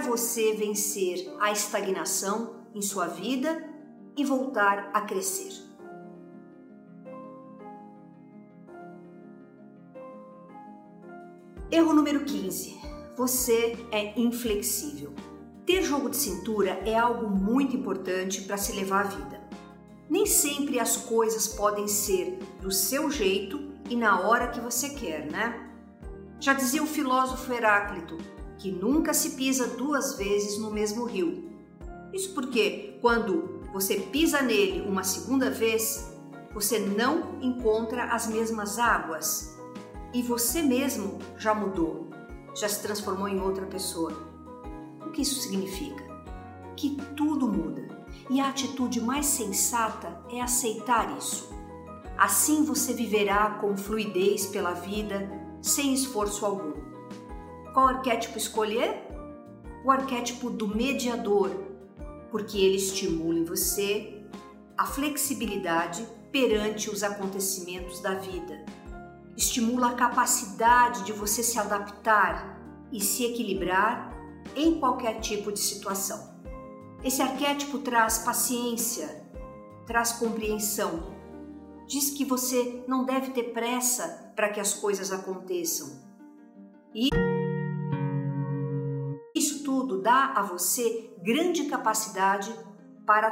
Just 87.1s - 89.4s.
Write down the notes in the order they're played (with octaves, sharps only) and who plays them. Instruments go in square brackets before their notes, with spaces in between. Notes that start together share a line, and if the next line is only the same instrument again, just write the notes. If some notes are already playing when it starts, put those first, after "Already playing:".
[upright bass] D3 F#3 [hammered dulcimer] A#4
[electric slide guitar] C#3